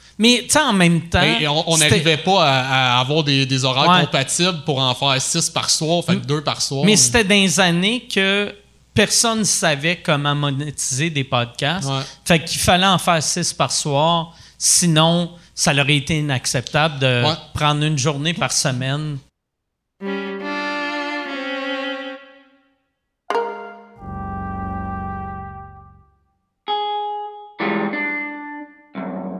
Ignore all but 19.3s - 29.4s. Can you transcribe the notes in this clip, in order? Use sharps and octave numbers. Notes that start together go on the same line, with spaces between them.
G3 C#4
D4 F4
C4 C#4
G#3 A#4 F5
F#1 C#2 G4
G#4
E3 G3 G#3 F4
D4
C2 F#2